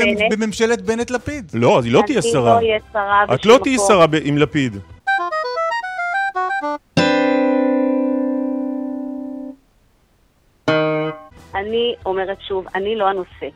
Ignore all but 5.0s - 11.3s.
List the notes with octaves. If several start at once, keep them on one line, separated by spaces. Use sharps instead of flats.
G5
F4
D#5
B4
E5
A#5
F#5
F5
G5
F#4
G5
D4
C4 D4 B4
D#3